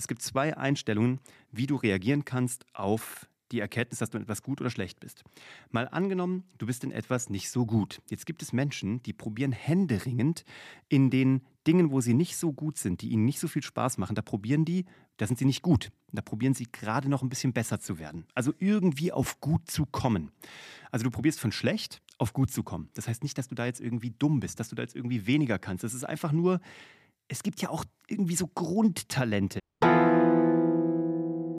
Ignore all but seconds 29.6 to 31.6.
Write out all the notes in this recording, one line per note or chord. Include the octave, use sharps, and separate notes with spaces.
E3 F3 B3 F4